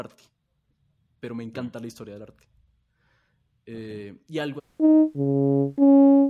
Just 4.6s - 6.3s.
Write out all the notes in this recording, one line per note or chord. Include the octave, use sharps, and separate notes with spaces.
D#4
C#3
C#4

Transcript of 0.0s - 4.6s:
arte pero me encanta la historia del arte. Eh, y algo